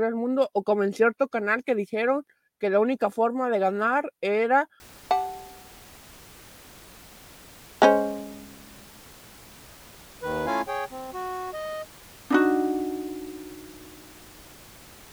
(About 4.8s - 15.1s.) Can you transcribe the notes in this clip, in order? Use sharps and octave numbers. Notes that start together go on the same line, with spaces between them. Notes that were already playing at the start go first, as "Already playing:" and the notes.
G4 F#5 A5
G#3 C#4 C5
D#2 D#3 B4
A3 C#4 E4 F4 F5 G#5
G#4 C#5 G5
C4
F#4
D#5
D4 D#4 F#4